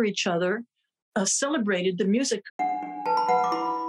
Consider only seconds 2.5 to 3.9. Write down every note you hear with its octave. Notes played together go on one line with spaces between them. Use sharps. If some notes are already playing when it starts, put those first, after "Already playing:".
D4 F#5
D4
B4 A5
B5
B4 F#5
D6
E4 B5